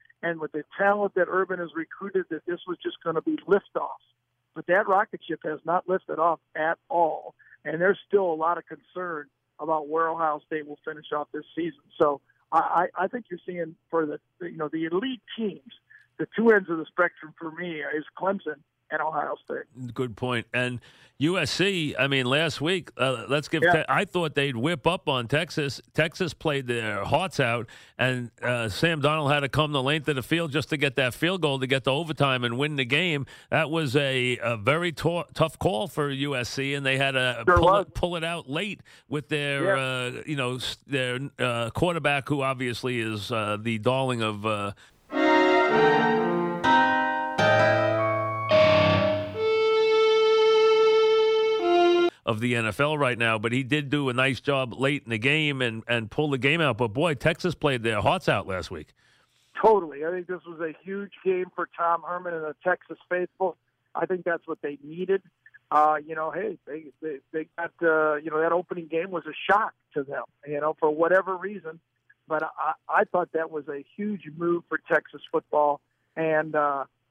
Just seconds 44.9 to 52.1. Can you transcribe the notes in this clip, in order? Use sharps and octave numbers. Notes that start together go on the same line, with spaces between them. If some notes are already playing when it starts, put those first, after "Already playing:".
C#4 D#4 F#4 E5 F5 A#5
D3 E3 A#3 A4 G5 A#5
F3
C4 D#4 B4 A#5
A2 D#5 G5 A5
E4
C#6
G2 D4 D#5
A4
F4